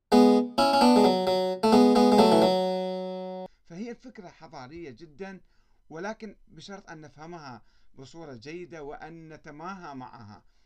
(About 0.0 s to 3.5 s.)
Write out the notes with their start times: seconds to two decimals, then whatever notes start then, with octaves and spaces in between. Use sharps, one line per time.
0.12 G#3 B3
0.58 C#4 E4
0.73 C#4
0.81 B3 D4
0.96 G#3
1.04 F#3
1.27 F#3
1.63 A3
1.72 G#3 B3
1.95 G#3 B3
2.12 G#3
2.18 F#3 A3
2.32 E3
2.42 F#3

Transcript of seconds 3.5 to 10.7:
فهي فكرة حضارية جدا ولكن بشرط أن نفهمها بصورة جيدة وأن نتماهى معها